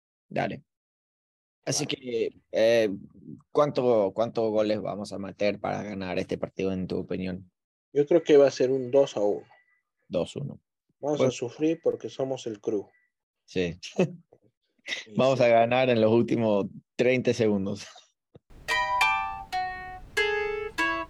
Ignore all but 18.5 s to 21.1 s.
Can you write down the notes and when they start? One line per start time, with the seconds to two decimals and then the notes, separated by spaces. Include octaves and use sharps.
18.68 D#5 G5 B5
19.01 G5 A5 D6
19.53 F#4
20.17 G#4 A4
20.78 E4 C#5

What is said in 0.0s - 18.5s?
Dale. Así que, eh, ¿cuánto, ¿cuántos goles vamos a meter para ganar este partido, en tu opinión? Yo creo que va a ser un 2 a 1. 2-1. Vamos a sufrir porque somos el crew. Sí. vamos a ganar en los últimos 30 segundos.